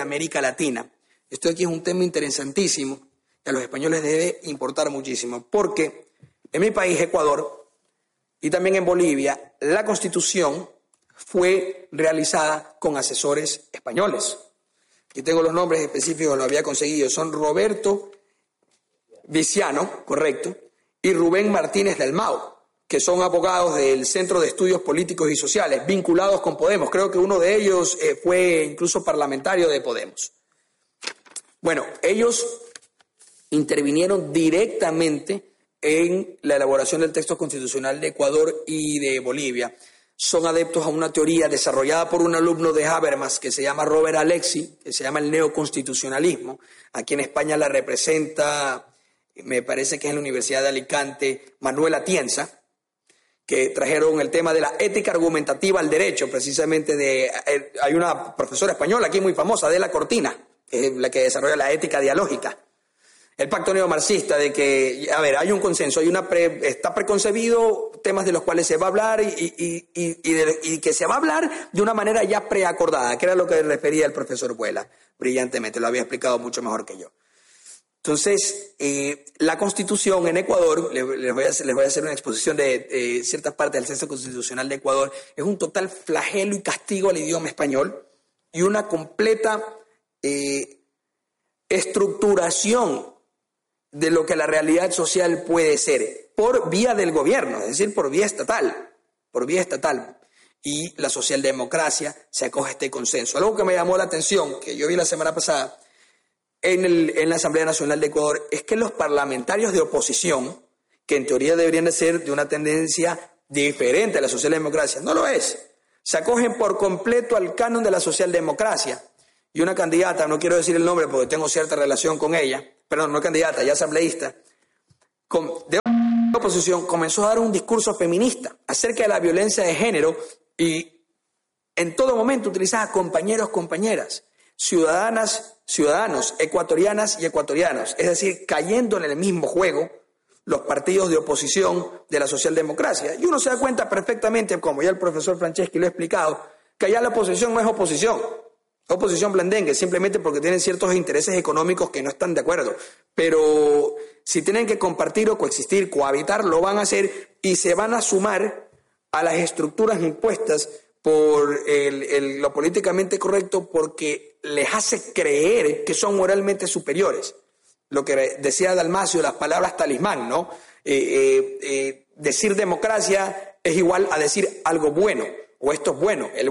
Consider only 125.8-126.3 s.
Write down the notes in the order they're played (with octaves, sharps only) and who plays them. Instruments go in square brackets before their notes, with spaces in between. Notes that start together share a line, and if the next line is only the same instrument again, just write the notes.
[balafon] A#3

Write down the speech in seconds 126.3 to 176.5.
oposición, comenzó a dar un discurso feminista acerca de la violencia de género y en todo momento utilizaba compañeros, compañeras, ciudadanas, ciudadanos, ecuatorianas y ecuatorianos, es decir, cayendo en el mismo juego los partidos de oposición de la socialdemocracia. Y uno se da cuenta perfectamente, como ya el profesor Franceschi lo ha explicado, que allá la oposición no es oposición, oposición blandengue, simplemente porque tienen ciertos intereses económicos que no están de acuerdo. Pero si tienen que compartir o coexistir, cohabitar, lo van a hacer y se van a sumar a las estructuras impuestas por lo políticamente correcto porque les hace creer que son moralmente superiores. Lo que decía Dalmacio, las palabras talismán, ¿no? Eh, eh, eh, decir democracia es igual a decir algo bueno, o esto es bueno, el